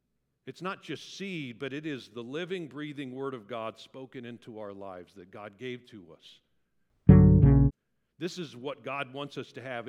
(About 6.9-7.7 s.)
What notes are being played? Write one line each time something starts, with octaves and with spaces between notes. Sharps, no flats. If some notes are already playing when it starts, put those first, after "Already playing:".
B1 G2 D3 F#3
A#1 C#3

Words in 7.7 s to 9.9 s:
This is what God wants us to have.